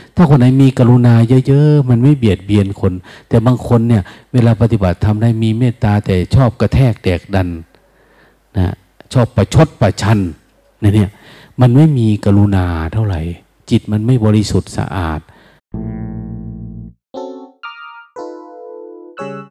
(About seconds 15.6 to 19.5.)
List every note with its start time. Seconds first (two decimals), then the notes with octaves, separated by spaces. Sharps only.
15.74 A#1 A2
17.14 C4 C#4 F#4 A4
17.63 A#5 D6 D#6 F6
18.16 D#4 F4 A4 B4
19.17 C#3 G3 G#4 C#5 E6 F#6